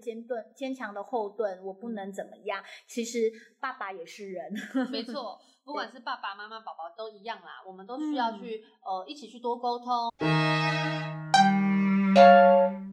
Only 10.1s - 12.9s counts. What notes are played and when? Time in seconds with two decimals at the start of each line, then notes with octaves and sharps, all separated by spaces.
10.21 D#3 D#4 E5 G#5
11.34 G3 G5
12.16 C#5 F5 A5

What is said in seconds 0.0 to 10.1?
坚盾坚强的后盾，我不能怎么样。其实爸爸也是人，没错，不管是爸爸妈妈、宝宝都一样啦。我们都需要去、嗯、呃一起去多沟通、